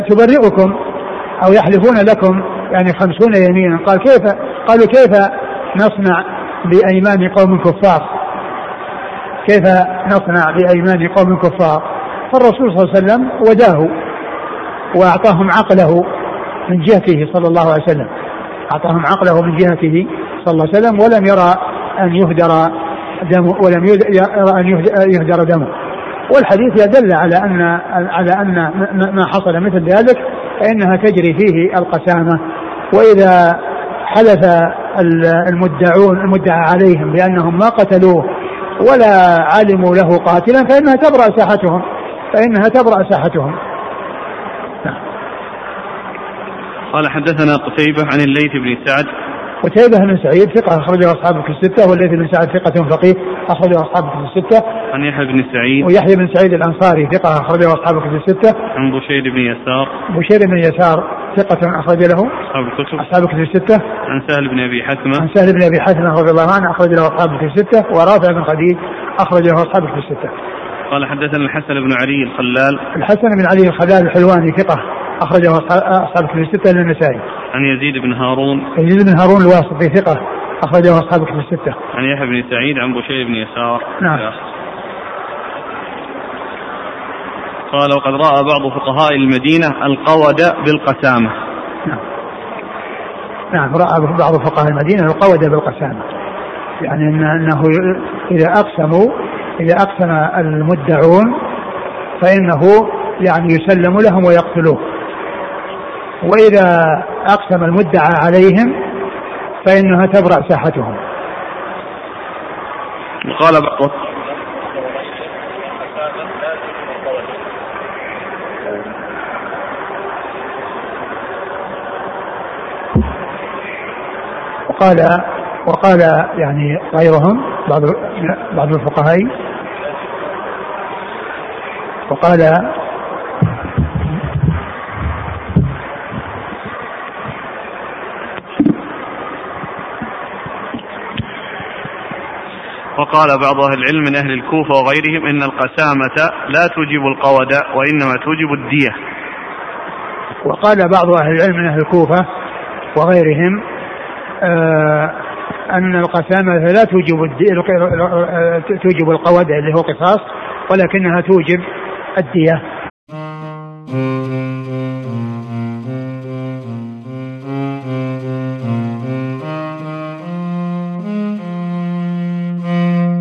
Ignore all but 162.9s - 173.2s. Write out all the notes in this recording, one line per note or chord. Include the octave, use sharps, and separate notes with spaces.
D#3
C3
C3
C3
A#2
A#2
C3
C3
A#2
C3
C#3
C3
C3
A#2
C3
D#3
D#3
F3
G#3
F3
F3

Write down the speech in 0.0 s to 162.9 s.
تبرئكم أو يحلفون لكم يعني خمسون يمينا. قال كيف قالوا كيف نصنع بأيمان قوم كفار؟ كيف نصنع بأيمان قوم كفار؟ فالرسول صلى الله عليه وسلم وداه وأعطاهم عقله من جهته صلى الله عليه وسلم. أعطاهم عقله من جهته صلى الله عليه وسلم ولم يرى أن يهدر دمه ولم يرى أن يهدر دمه. والحديث يدل على أن على أن ما حصل مثل ذلك فإنها تجري فيه القسامة. وإذا حلف المدعون المدعى عليهم بأنهم ما قتلوه ولا علموا له قاتلا فإنها تبرأ ساحتهم. فإنها تبرأ ساحتهم. قال حدثنا قتيبة عن الليث بن سعد قتيبة بن سعيد ثقة أخرجه أصحابه في الستة والليث بن سعد ثقة فقيه أخرجه أصحابه في الستة. عن يحيى بن سعيد. ويحيى بن سعيد الأنصاري ثقة أخرجه أصحابه في الستة. عن بشير بن يسار. بشير بن يسار ثقة أخرج له أصحاب الكتب. أصحاب الكتب الستة. عن سهل بن أبي حثمة. عن سهل بن أبي حثمة رضي الله عنه أخرج له أصحابه في الستة ورافع بن خديج أخرج له أصحابه في الستة. قال حدثنا الحسن بن علي الخلال. الحسن بن علي الخلال الحلواني ثقة أخرجه أصحاب الكتب الستة للنسائي. عن يزيد بن هارون. يزيد بن هارون الواسطي ثقة أخرجه أصحاب الكتب الستة. عن يحيى بن سعيد عن بشير بن يسار. نعم. قال وقد رأى بعض فقهاء المدينة القود بالقسامة. نعم. نعم رأى بعض فقهاء المدينة القود بالقسامة. يعني أنه إذا أقسموا إذا أقسم المدعون فإنه يعني يسلم لهم ويقتلوه وإذا أقسم المدعى عليهم فإنها تبرأ ساحتهم وقال بعض وقال وقال يعني غيرهم بعض بعض الفقهاء. وقال وقال بعض أهل العلم من أهل الكوفة وغيرهم إن القسامة لا توجب القود وإنما توجب الدية. وقال بعض أهل العلم من أهل الكوفة وغيرهم آه أن القسامة لا توجب توجب القود اللي هو قصاص ولكنها توجب الدية